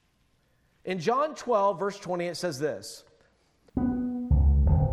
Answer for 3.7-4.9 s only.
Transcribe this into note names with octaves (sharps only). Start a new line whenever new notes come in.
B3
C#2
D1